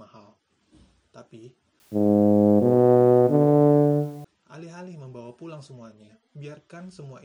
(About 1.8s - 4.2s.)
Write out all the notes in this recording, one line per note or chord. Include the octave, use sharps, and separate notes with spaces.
G#2
B2
D3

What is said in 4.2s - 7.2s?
alih-alih membawa pulang semuanya, biarkan semua